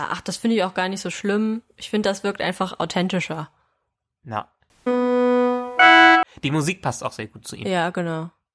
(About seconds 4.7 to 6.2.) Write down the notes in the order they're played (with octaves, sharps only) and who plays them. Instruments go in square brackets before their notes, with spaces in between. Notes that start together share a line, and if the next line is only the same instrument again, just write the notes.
[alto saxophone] B3
[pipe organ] E4 [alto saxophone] F#5